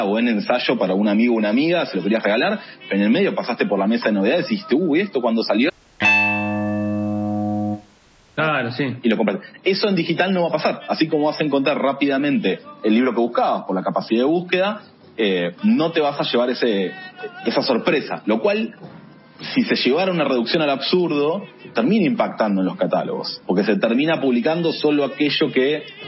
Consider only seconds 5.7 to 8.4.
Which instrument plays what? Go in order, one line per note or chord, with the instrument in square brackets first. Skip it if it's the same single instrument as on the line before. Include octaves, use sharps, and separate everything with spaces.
[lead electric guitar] G#2 A5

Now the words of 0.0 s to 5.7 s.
o N ensayo para un amigo o una amiga, se lo querías regalar, pero en el medio pasaste por la mesa de novedades y dijiste, uy, ¿esto cuando salió?